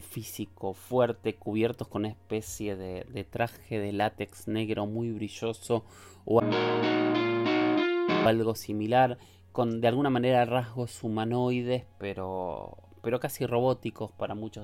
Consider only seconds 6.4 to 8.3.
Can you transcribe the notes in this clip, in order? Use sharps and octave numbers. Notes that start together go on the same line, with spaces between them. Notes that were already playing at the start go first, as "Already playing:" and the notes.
Already playing: A#2 G#3 D#4
F#4 A#4
D#4 F#4
F4
D#4 F#4
F4
F3 G#3 D#4 F#4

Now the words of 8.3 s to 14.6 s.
algo similar, con de alguna manera rasgos humanoides, pero, pero casi robóticos para muchos